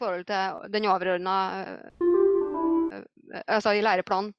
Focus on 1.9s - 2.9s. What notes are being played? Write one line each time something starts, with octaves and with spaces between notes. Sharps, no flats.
F4
G4
D4
E4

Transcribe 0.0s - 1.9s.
forhold til den overordna